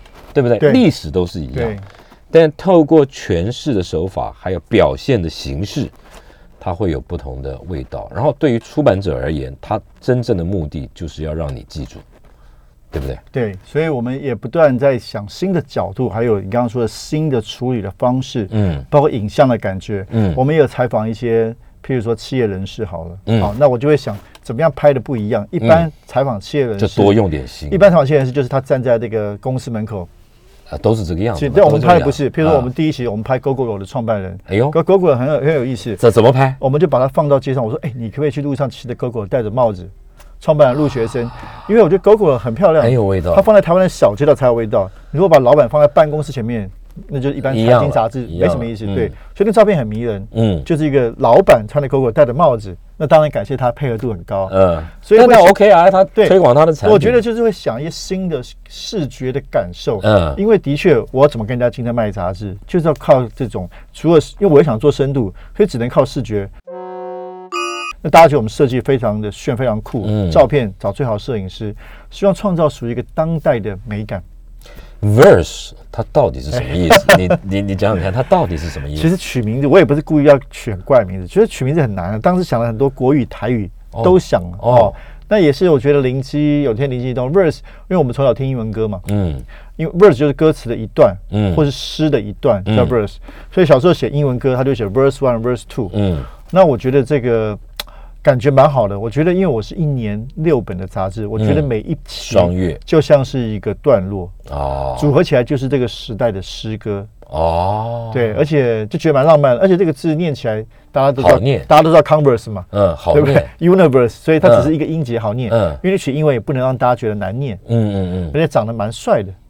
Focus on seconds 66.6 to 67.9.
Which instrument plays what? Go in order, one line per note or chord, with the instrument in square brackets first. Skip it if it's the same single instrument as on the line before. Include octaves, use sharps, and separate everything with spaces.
[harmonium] F#3 [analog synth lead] C5
[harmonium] D4 [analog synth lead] F4 [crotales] D6 D#6 D#7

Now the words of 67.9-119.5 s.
那大家觉得我们设计非常的炫，非常酷，嗯照片找最好摄影师，希望创造属于一个当代的美感。Verse 它到底是什么意思？你你你讲讲看，它到底是什么意思？其实取名字我也不是故意要取很怪的名字，其实取名字很难的。当时想了很多国语、台语哦都想了哦哦。那也是我觉得灵机有天灵机一动，verse，因为我们从小听英文歌嘛，嗯 因为 verse 就是歌词的一段，嗯或是诗的一段嗯叫 verse，、所以小时候写英文歌，他就写 verse one、verse two。嗯那我觉得这个感觉蛮好的。我觉得因为我是一年六本的杂志，我觉得嗯每一期双月就像是一个段落，哦组合起来就是这个时代的诗歌。哦，对，而且就觉得蛮浪漫的，而且这个字念起来大家都知道，大家都知道 Converse 嘛。嗯，好对不对念，？Universe，所以它只是一个音节好念。嗯因为你取英文也不能让大家觉得难念，嗯嗯嗯而且长得蛮帅的。